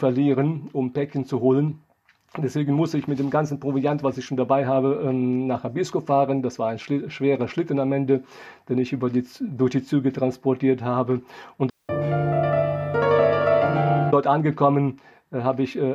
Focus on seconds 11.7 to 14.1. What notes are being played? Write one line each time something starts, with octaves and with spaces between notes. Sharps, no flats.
D2 D3 F3 A#3 D5
F5
E5
D5
E5
A#4
C#5
D5
E5
D5
E5
E2 D3 F3 F5
G5
F5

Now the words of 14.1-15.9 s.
dort angekommen, habe ich äh,